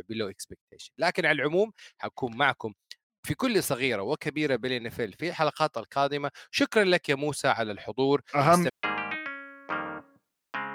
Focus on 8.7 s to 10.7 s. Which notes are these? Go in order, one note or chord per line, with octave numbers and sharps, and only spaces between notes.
G#2 D#3 G3 A#3 G#4
G4
D#4
C#4
F2 D#3 G3 A#3
C#3 G#3 C4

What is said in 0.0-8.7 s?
بلو اكسبكتيشن لكن على العموم حكون معكم في كل صغيرة وكبيرة بالان في الحلقات القادمة. شكرا لك يا موسى على الحضور. أهم